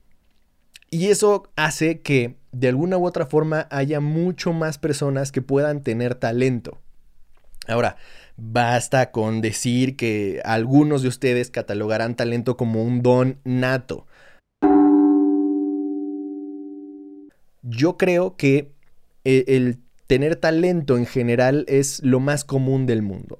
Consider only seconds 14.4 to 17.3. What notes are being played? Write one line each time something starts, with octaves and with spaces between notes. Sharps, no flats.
D4 D#4 G4 F#5